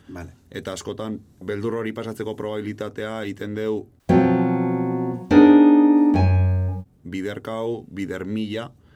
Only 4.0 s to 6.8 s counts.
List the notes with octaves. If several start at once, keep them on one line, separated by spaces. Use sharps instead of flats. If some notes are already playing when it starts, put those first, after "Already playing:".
B2 F3 F#3 C4
B3 D4 D#4 G#4 A#4 C5
F#2 G#5